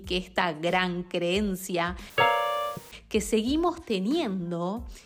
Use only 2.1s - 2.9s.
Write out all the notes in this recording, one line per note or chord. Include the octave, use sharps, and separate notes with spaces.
A#4 B4 C#5 D5 F5 A#5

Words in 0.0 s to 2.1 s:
que esta gran creencia